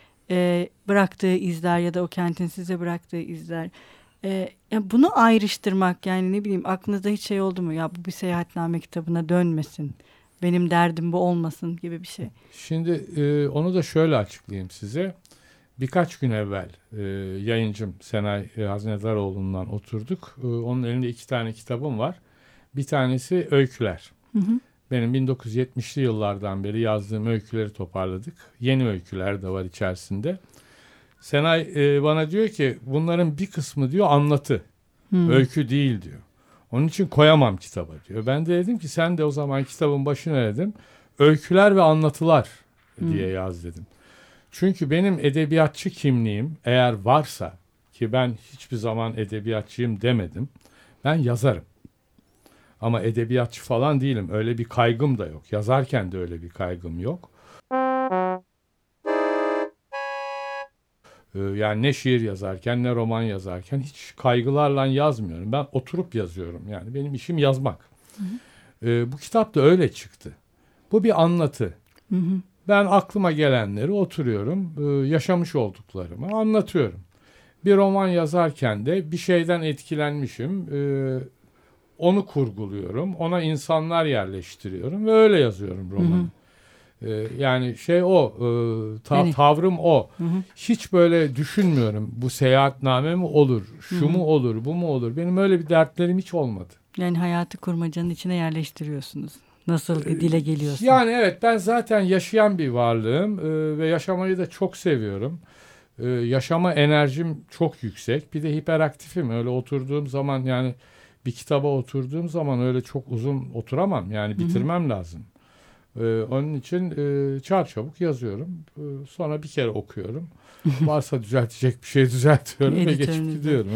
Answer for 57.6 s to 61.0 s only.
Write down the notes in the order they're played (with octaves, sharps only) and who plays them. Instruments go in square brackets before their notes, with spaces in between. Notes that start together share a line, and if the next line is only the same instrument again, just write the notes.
[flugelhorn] C4
F#3
[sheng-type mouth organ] D#4 E4 G#4 C5 D5
C#5 G#5 B5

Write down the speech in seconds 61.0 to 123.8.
Ee, yani ne şiir yazarken ne roman yazarken hiç kaygılarla yazmıyorum. Ben oturup yazıyorum. Yani benim işim yazmak. Ee, bu kitap da öyle çıktı. Bu bir anlatı. Hı hı. Ben aklıma gelenleri oturuyorum, e, yaşamış olduklarımı anlatıyorum. Bir roman yazarken de bir şeyden etkilenmişim, e, onu kurguluyorum, ona insanlar yerleştiriyorum ve öyle yazıyorum romanı. E, Yani şey o, e, ta- Yani- tavrım o. Hı hı. Hiç böyle düşünmüyorum. Bu seyahatname mi olur, şu mu olur, bu mu olur? Benim öyle bir dertlerim hiç olmadı. Yani hayatı kurmacanın içine yerleştiriyorsunuz. Nasıl dile geliyorsa. Yani evet ben zaten yaşayan bir varlığım e, ve yaşamayı da çok seviyorum. E, yaşama enerjim çok yüksek. Bir de hiperaktifim. Öyle oturduğum zaman yani bir kitaba oturduğum zaman öyle çok uzun oturamam. Yani bitirmem lazım. E, onun için e, çarçabuk yazıyorum. E, sonra bir kere okuyorum. Varsa düzeltecek bir şey düzeltiyorum ve geçip gidiyorum.